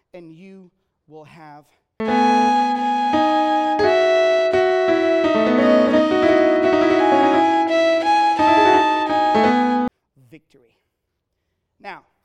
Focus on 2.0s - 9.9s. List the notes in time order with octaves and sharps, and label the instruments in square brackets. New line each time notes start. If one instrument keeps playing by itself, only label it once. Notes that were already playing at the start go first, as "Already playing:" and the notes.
Already playing: [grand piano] A3
[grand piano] B3 [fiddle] G#5
[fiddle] G#5
[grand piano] D#4
G#4
[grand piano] F#4 [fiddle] E5
[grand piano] F#4 [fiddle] E5
[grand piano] E4
D#4
A3
B3
[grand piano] C#4 [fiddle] D#5
[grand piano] C#4
[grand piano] D#4 [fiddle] D#5
[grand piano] F#4
E4
F#4
[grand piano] F#4 [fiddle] E5
[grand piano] D#4
E4
F#4
[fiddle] G#5
[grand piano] C#4
D#4
E4
[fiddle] E5
G#5
[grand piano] D#4 [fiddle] A5
[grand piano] E4
G#4
F#4
D#4
[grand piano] D#4 [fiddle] G#5
[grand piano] A3
B3